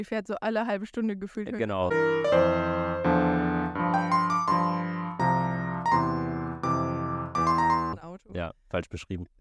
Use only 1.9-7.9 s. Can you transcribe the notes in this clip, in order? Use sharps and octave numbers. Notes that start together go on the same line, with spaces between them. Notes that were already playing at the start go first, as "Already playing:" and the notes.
Already playing: G2 E3 A#4
D5
F2 E3 C5
E2 D3 F3
G2 F3
G5
C6
D6
G2 F3 C6
C2 C3 F3 A#5
A#5
E2 C3 E3 C6
F2 C3 E3 D6
E2 E3 D6
C6
A#5
C6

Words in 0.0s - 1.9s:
Hier fährt so alle halbe Stunde gefühlt Ja, irgendwo genau.